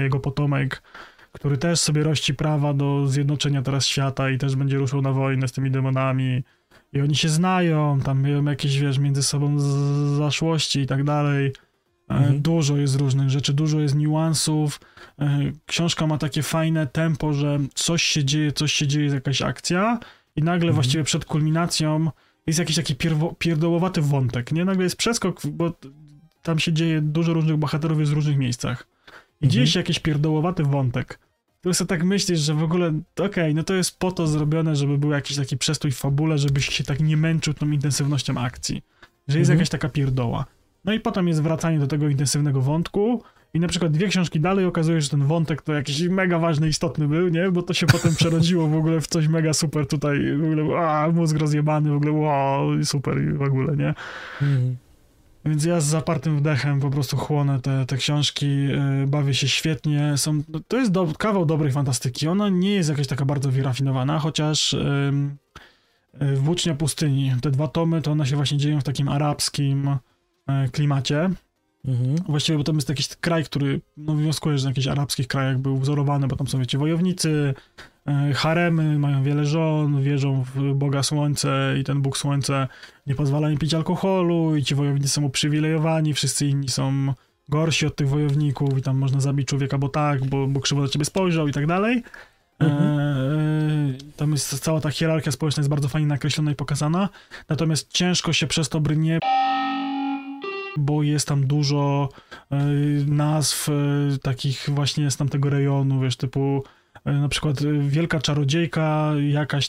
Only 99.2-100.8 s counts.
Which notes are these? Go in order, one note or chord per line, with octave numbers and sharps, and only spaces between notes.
C#4 G5
G4